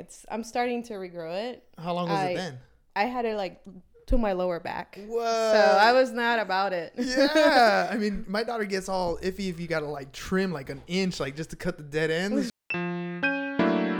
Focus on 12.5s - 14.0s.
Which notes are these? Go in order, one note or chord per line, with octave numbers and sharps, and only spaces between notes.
F3 E7
C#4 G6 D#7
F#3 A3 A#3 D4 E4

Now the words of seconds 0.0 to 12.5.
It's I'm starting to regrow it. How long was I- it then? I had it like to my lower back, Whoa. so I was not about it. yeah, I mean, my daughter gets all iffy if you gotta like trim like an inch, like just to cut the dead ends.